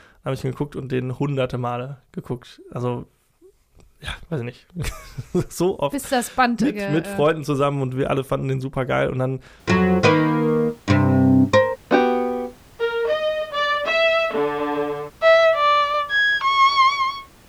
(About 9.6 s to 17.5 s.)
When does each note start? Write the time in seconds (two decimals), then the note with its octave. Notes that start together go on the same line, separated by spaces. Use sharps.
9.67 F2 F#3
10.03 D#3 A#3 B4
10.88 G2 C3
11.53 A#4 C5
11.91 B3 F#4 G4
12.80 A#4
13.10 D#5
13.53 D5
13.85 E5
14.34 D3
15.23 E5
15.55 D5
16.10 G#6
16.44 C#6